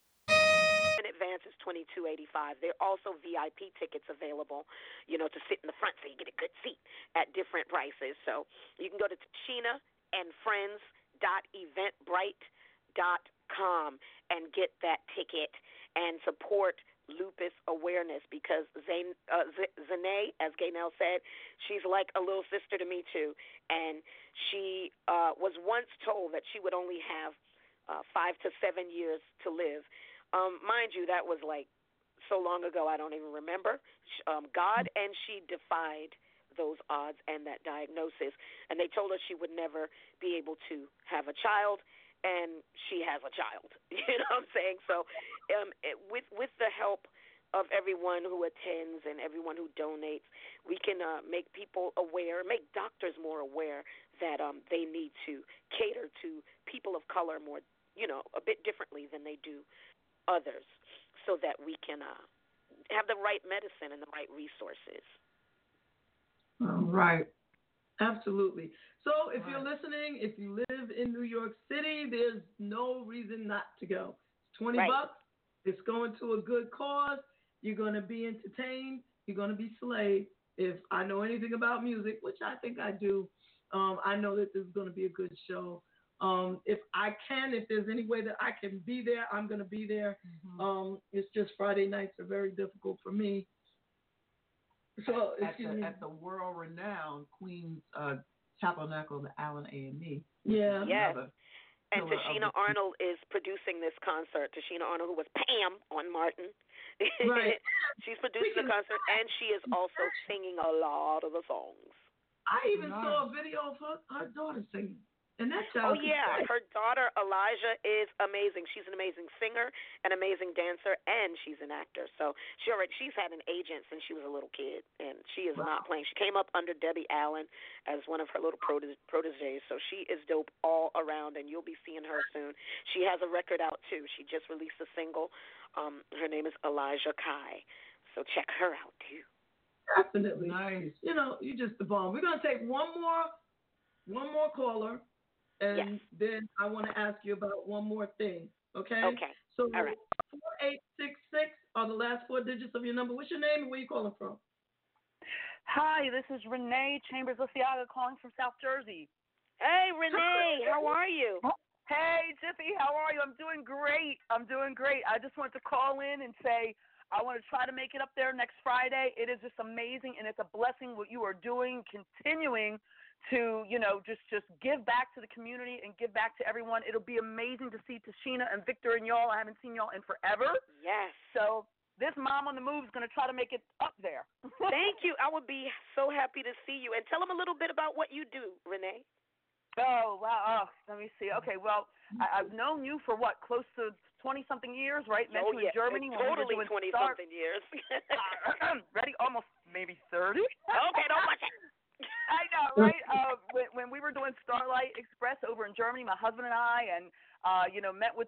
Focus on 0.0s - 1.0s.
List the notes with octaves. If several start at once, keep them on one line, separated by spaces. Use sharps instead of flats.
D#5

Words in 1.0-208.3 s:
in advance, it's twenty-two eighty-five. There are also VIP tickets available, you know, to sit in the front so you get a good seat at different prices. So you can go to Tichina and Friends dot eventbrite dot com and get that ticket and support lupus awareness because Zane, uh, Z- Zane, as Gaynell said, she's like a little sister to me too, and she uh, was once told that she would only have uh, five to seven years to live. Um, mind you, that was like so long ago I don't even remember. Um, God and she defied those odds and that diagnosis, and they told her she would never be able to have a child and she has a child. You know what I'm saying? So, um, it, with with the help of everyone who attends and everyone who donates, we can uh, make people aware, make doctors more aware that um, they need to cater to people of color more, you know, a bit differently than they do others, so that we can uh, have the right medicine and the right resources. All right. Absolutely. So if you're listening, if you live in New York City, there's no reason not to go. It's 20 Right. bucks. It's going to a good cause. You're going to be entertained. You're going to be slayed. If I know anything about music, which I think I do, um, I know that this is going to be a good show. Um, if I can, if there's any way that I can be there, I'm going to be there. Um, it's just Friday nights are very difficult for me. So, at excuse the, me. at the world renowned Queens uh, Tabernacle, the Allen A and E. Yeah. Yes. And pillar of Tichina the- Arnold is producing this concert. Tichina Arnold, who was Pam on Martin, Right. she's producing the concert, and she is also singing a lot of the songs. I even saw a video of her, her daughter singing. And that Oh yeah, her daughter Alijah is amazing. She's an amazing singer, an amazing dancer, and she's an actor. So she already she's had an agent since she was a little kid, and she is not playing. She came up under Debbie Allen as one of her little prote- proteges. So she is dope all around, and you'll be seeing her soon. She has a record out too. She just released a single. Um, her name is Alijah Kai. So check her out too. Definitely. Nice. You know, you just the bomb. We're gonna take one more one more caller and then I wanna ask you about one more thing. Okay? Okay. So All right. four eight six six are the last four digits of your number. What's your name and where you calling from? Hi, this is Renee Chambers Lisiaga calling from South Jersey. Hey, Renee, how are you? Oh, hey, Jiffy, how are you? I'm doing great. I'm doing great. I just wanted to call in and say I want to try to make it up there next Friday. It is just amazing, and it's a blessing what you are doing, continuing to you know just just give back to the community and give back to everyone. It'll be amazing to see Tichina and Victor and y'all. I haven't seen y'all in forever. Yes. So this mom on the move is going to try to make it up there. Thank you. I would be so happy to see you. And tell them a little bit about what you do, Renee. Oh wow! Oh, let me see. Okay, well, I, I've known you for what, close to twenty something years, right? Met oh, you yeah. in Germany when totally we were doing 20 Star- something years. Uh, ready? Almost maybe thirty. okay, don't watch it. I know, right? Uh, when, when we were doing Starlight Express over in Germany, my husband and I, and uh, you know, met with